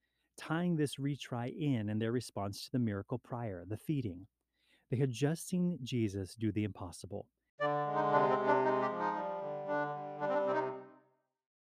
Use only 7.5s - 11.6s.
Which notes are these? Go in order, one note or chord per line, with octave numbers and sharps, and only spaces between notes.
D3 D5
G#3
D#4
C3 D4
C4
C3
D4
G#3 D#4
G4
F3
D#4
G3
D3
D3 D4
G3
G3 D4
C4
D4
C3 C4
D#4